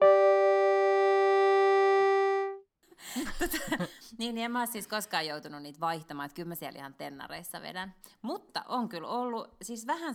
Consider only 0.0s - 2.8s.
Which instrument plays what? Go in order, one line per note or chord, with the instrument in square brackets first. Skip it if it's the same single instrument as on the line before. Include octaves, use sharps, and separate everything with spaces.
[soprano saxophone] G4 [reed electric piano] D5